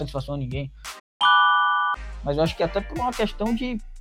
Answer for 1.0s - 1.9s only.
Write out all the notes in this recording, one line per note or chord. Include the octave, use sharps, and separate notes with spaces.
G#5 B5 D6 F#6 G7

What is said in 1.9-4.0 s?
mas eu acho que até por uma questão de